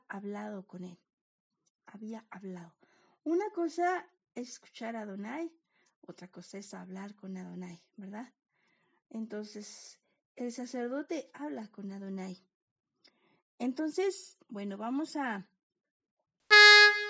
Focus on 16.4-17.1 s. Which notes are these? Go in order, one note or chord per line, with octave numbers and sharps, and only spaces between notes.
G#4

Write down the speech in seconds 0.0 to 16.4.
hablado con él, había hablado. Una cosa es escuchar a Adonai, otra cosa es hablar con Adonai, ¿verdad? Entonces, el sacerdote habla con Adonai. Entonces, bueno, vamos a